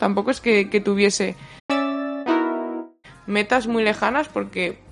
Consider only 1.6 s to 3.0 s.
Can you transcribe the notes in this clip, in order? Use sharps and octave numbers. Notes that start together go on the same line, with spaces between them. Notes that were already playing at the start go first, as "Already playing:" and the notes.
C#4 D5 E5 E6 A6
B3 D#4 E4 F#4 A#4